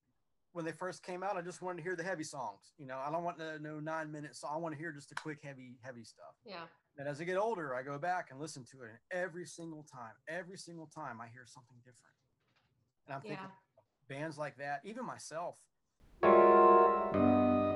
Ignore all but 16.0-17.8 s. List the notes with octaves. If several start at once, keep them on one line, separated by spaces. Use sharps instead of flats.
G3 G#3 F4 F#4 A#4 C#5 E5
G2 B3 D#5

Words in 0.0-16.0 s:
When they first came out, I just wanted to hear the heavy songs. You know, I don't want to know nine minutes. So I want to hear just the quick, heavy, heavy stuff. yeah. And as I get older, I go back and listen to it. And every single time, every single time, I hear something different. And I'm thinking, Yeah. bands like that, even myself,